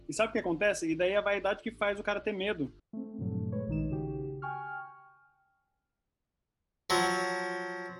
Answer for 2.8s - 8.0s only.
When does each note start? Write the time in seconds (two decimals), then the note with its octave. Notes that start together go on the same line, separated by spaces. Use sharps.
2.93 A3 C4
3.19 G2 A#2 D3 F3 F#3 A3
3.52 G#3 B4 C#5
3.67 A#1 D#3 D#4 E7
3.90 C#3 D#4 F#4 G4
4.42 G5 G#5 C#6 F6
6.90 F3 F#3